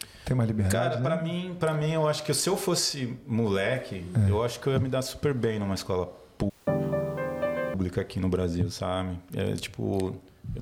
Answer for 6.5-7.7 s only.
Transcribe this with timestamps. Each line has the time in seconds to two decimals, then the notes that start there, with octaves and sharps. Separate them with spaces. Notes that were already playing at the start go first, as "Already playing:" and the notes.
6.67 E2 D3 G3 D5
6.92 D5
7.17 C5
7.42 D5
7.56 C5